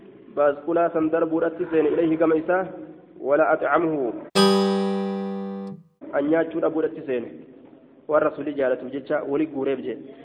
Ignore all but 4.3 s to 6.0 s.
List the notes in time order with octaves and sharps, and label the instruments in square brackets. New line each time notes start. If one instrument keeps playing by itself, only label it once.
[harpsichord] G2 G4 G#5 B5 D#6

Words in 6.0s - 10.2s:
أن ياتشو بورت سين والرسول جالته جتشا ولي قريب